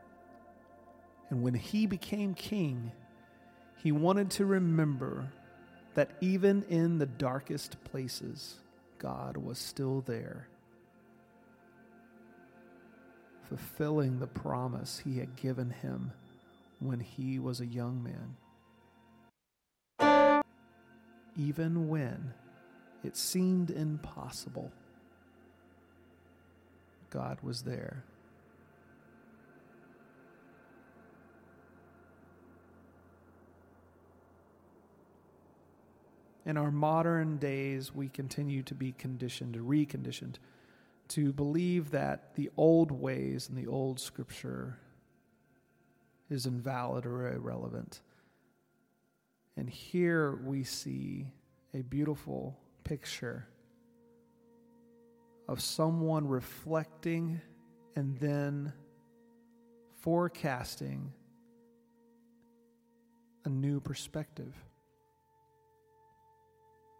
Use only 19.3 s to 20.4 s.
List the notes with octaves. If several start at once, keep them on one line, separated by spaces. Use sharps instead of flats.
D2 D4 C#5 D5